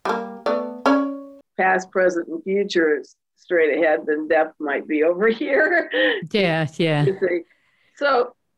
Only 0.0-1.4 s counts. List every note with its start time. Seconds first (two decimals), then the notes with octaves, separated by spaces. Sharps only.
0.05 G3 A#3
0.46 A3 B3 D5
0.86 C#4 C#5 D5